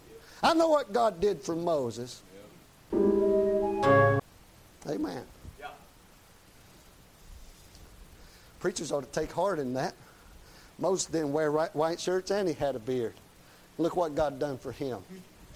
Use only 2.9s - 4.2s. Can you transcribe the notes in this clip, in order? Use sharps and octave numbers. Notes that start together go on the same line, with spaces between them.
G3 G#3 E4
D#5
G#5
A2 C#3 C#5 F5 C#6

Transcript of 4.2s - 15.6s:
Amen. Yeah. Preachers ought to take heart in that. Moses didn't wear white shirts and he had a beard. Look what God done for him.